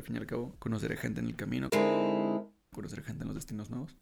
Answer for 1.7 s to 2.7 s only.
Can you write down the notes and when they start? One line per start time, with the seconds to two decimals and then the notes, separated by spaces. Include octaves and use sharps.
1.72 D3 G#3 C4 D#4 E4 A#4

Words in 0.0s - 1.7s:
fin y al cabo. Conoceré gente en el camino,